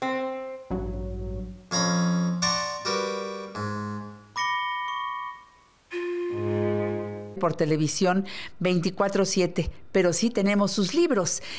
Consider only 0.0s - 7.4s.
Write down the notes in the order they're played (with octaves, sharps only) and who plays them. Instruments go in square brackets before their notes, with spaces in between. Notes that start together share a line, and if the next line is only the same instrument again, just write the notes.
[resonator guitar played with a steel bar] C4
[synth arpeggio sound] A1 G2 F#3
[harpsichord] F2 C#4 F5 A#5 B5
D5 F#5 A5 A#5 C6 C#6
G3 F#4 A#4 B4
G#2
[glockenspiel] B5 D6 A#6 C#7 G7
C#6
[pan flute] F4
[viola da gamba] G#2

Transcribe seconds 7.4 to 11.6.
por televisión 24/7, pero sí tenemos sus libros.